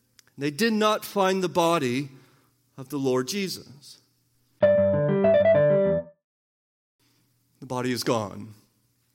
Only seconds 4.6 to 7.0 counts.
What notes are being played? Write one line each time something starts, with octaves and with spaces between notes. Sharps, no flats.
G2 D5
G2
D3
G3
G2 E5
D5
G2
E5
D3 D5
G3
E2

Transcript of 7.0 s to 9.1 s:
The body is gone,